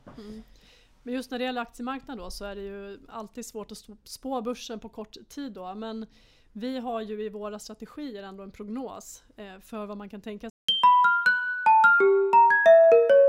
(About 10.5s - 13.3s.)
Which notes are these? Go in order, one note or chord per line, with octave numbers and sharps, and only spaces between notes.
G7
B5
F6
F#6
A5
F6
G4
A#5
G#6
E5
A#4
C#5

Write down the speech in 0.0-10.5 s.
Mm. Men just när det gäller aktiemarknaden då så är det ju alltid svårt att spå börsen på kort tid då. Men vi har ju i våra strategier ändå en prognos eh, för vad man kan tänka